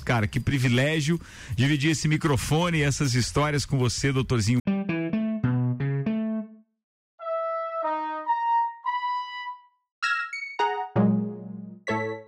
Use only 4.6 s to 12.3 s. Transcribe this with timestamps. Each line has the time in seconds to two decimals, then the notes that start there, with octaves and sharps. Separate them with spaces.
4.67 G3
4.89 E3
5.13 A3
5.43 B2
5.80 C#3
6.06 A3
7.21 E5
7.82 D#4
8.26 A#5
8.86 B5
10.03 E6 F6 G#6 A#6 E7
10.33 C#7
10.59 G#4 F#5 A#5
10.96 A#2 F#3 G#3
11.87 A2 A4 C#5 B6